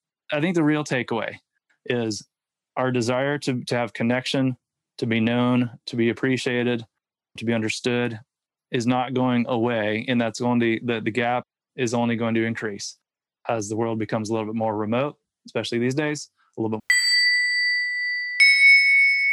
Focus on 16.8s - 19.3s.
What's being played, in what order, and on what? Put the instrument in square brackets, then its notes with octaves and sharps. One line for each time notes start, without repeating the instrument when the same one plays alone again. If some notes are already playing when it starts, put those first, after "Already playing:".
[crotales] B6
C#7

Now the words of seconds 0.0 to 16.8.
I think the real takeaway is our desire to, to have connection, to be known, to be appreciated, to be understood is not going away. And that's going to, the, the gap is only going to increase as the world becomes a little bit more remote, especially these days, a little bit